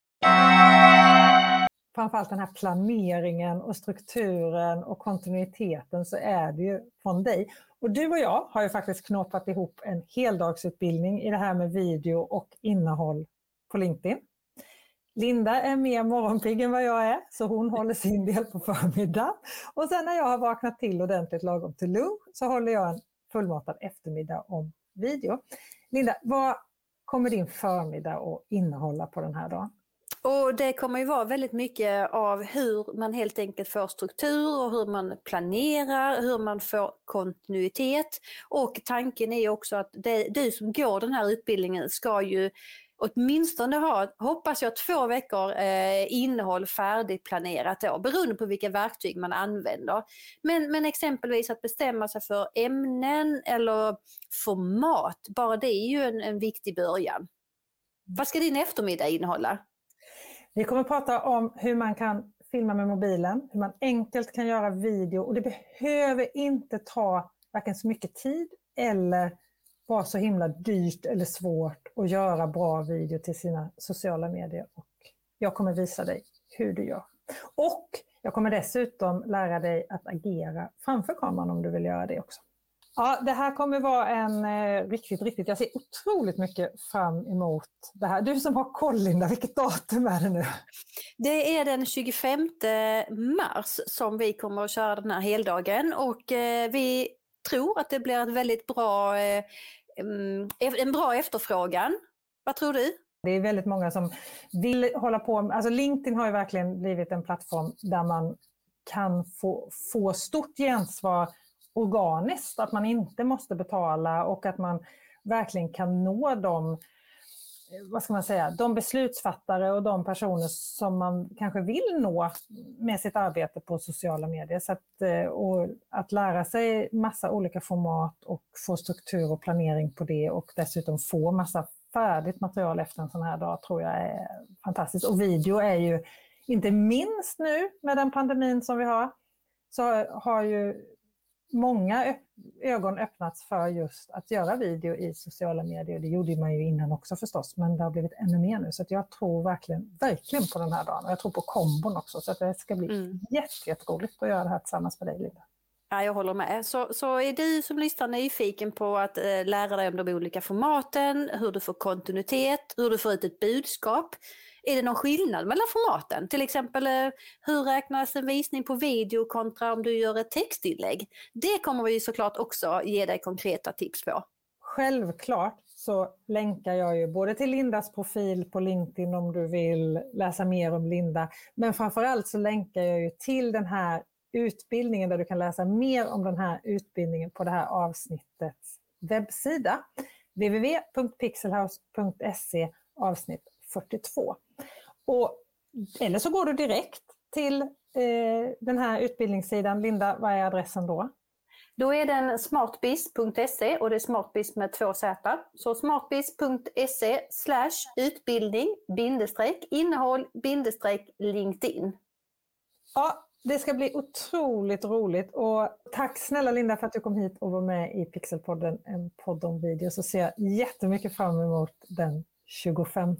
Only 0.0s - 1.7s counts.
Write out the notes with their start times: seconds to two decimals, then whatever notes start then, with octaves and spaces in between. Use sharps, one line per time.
0.23 F#3 C4 E5 F#5